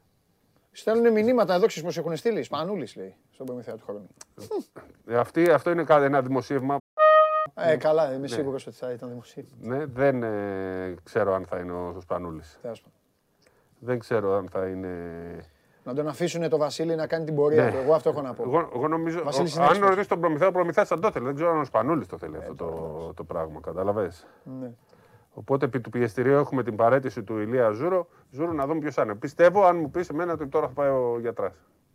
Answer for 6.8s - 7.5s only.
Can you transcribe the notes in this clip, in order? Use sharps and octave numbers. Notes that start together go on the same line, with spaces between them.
D#5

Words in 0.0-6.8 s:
Στέλνουν μηνύματα εδώ, ξέρεις πώς έχουν στείλει. Σπανούλης λέει, στον Προμηθέα του χρόνου. ε, αυτή, αυτό είναι κα- ένα δημοσίευμα.